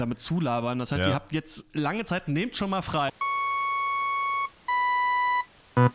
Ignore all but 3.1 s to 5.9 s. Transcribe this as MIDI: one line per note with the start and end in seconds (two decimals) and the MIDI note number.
3.21 4.45 85
4.68 5.41 83
5.77 5.87 47